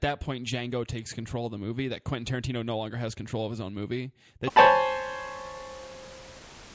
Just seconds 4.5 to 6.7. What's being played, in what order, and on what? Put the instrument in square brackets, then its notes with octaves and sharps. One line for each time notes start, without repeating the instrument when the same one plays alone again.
[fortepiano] C5 C#5 G#5 A5 B5